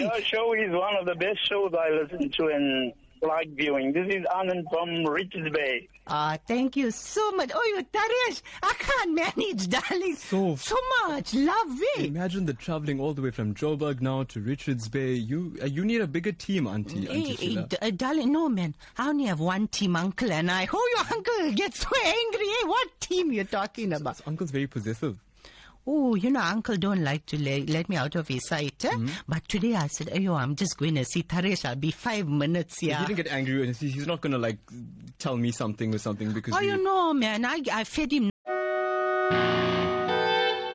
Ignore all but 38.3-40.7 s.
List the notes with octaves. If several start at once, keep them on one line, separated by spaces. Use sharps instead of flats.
F#4 D#5 F#5
F2 A#2
A4 B4 G5